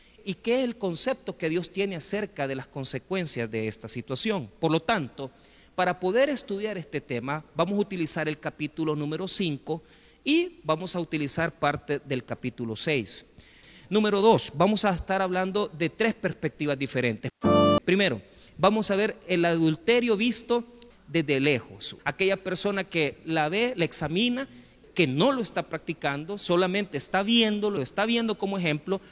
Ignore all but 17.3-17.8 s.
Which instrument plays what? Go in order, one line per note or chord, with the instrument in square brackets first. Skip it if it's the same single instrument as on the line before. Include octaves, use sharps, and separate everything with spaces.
[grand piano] G2 D3 F3 A3 [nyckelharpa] D5